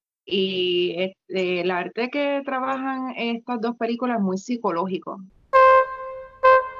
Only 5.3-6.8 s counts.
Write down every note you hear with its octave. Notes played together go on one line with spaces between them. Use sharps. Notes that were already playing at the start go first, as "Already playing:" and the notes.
C5
C5